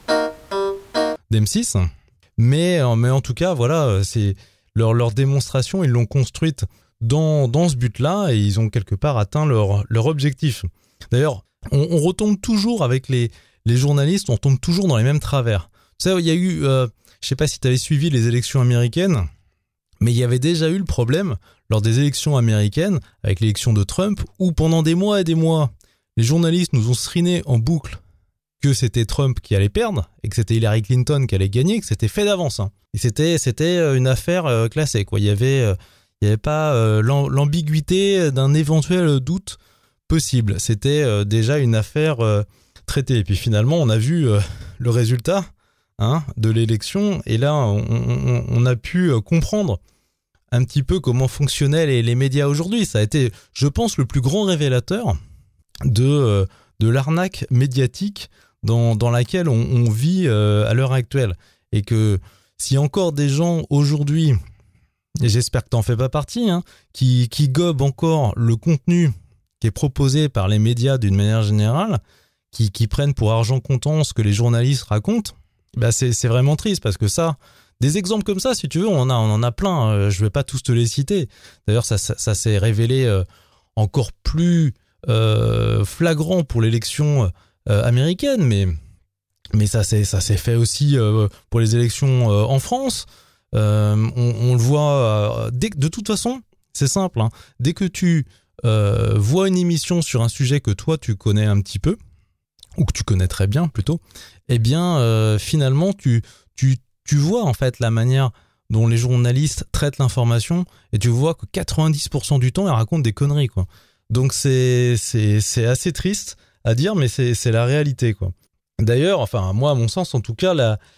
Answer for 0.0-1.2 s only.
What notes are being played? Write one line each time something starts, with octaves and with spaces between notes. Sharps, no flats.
A#3 D#4 F#4 A#4
G3
A#3 D#4 F#4 A#4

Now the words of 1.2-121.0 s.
d'M6, mais euh, mais en tout cas voilà, c'est leur leur démonstration, ils l'ont construite dans dans ce but-là et ils ont quelque part atteint leur leur objectif. D'ailleurs, on, on retombe toujours avec les les journalistes, on tombe toujours dans les mêmes travers. Sais, il y a eu euh, je sais pas si tu avais suivi les élections américaines, mais il y avait déjà eu le problème lors des élections américaines, avec l'élection de Trump, où pendant des mois et des mois, les journalistes nous ont sriné en boucle que c'était Trump qui allait perdre et que c'était Hillary Clinton qui allait gagner, que c'était fait d'avance. Hein. Et c'était c'était euh, une affaire euh, classée quoi. Il y avait euh, il y avait pas l'ambiguïté d'un éventuel doute possible. C'était déjà une affaire traitée. Et puis finalement, on a vu le résultat Hein, de l'élection. Et là, on, a pu euh, comprendre un petit peu comment fonctionnaient les, médias aujourd'hui. Ça a été, je pense, le plus grand révélateur de, euh, de l'arnaque médiatique dans, dans laquelle on, vit euh, à l'heure actuelle. Et que si encore des gens aujourd'hui, et j'espère que t'en fais pas partie, hein, qui, qui gobent encore le contenu qui est proposé par les médias d'une manière générale, qui, qui prennent pour argent comptant ce que les journalistes racontent, bah c'est vraiment triste parce que ça des exemples comme ça si tu veux on en a on en a plein euh, je vais pas tous te les citer d'ailleurs ça ça, s'est révélé euh, encore plus euh, flagrant pour l'élection américaine, mais mais ça s'est fait aussi pour les élections en France. On, on, le voit dès, de toute façon, c'est simple. Hein, dès que tu vois une émission sur un sujet que toi tu connais un petit peu ou que tu connais très bien plutôt, eh bien finalement tu tu tu vois en fait la manière dont les journalistes traitent l'information et tu vois que 90% du temps ils racontent des conneries quoi. Donc c'est assez triste à dire mais c'est la réalité quoi. D'ailleurs, enfin moi à mon sens en tout cas la